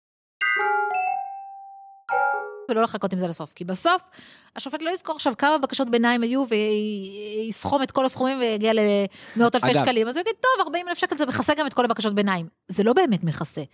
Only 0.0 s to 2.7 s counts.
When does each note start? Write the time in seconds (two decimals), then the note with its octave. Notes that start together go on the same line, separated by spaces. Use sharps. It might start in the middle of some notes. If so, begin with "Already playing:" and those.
0.41 D#6 F#6 G6 B6 C7 F7
0.56 G4 G#4 G#5 F6
0.91 F#5 E7
1.07 G5
2.09 B4 C#5 G5 G#5 A#5 F6
2.33 G#4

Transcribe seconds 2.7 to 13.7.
ולא לחכות עם זה לסוף, כי בסוף השופט לא יזכור עכשיו כמה בקשות ביניים היו ויסכום את כל הסכומים ויגיע למאות אלפי אגב. שקלים, אז הוא יגיד, טוב, 40 אלף שקל זה מכסה גם את כל הבקשות ביניים. זה לא באמת מכסה.